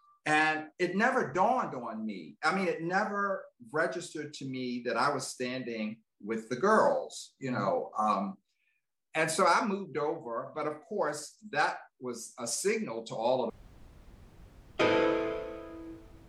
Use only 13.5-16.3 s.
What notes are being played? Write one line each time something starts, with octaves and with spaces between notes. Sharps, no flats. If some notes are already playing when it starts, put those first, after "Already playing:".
E4 A4 B4 C5 D#5 E5